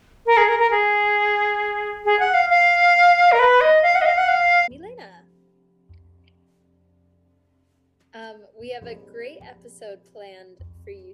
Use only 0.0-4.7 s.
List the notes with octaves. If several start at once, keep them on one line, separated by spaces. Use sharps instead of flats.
A#4
G#4
A#4
A#4
G#4
G#4
F#5
F5
F5
A#4
B4
D#5
F5
F#5
D#5
F5
F#5
F5